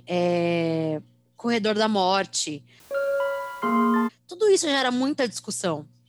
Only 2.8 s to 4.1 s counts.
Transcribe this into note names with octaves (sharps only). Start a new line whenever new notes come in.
C#5 F6
B5
A#3 G#4 C6 F6 C7
A5 A6